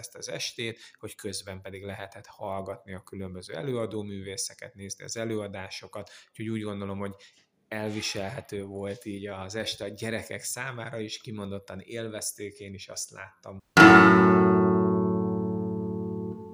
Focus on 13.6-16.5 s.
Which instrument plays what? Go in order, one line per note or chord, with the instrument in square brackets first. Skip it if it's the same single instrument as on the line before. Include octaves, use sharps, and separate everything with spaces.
[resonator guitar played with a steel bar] F#2 A2